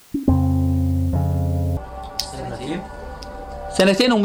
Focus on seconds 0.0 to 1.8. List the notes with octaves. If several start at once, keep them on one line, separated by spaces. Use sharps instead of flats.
C#4
F2 C#3 C4
F2 C#3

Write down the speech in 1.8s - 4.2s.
سنتين. سنتين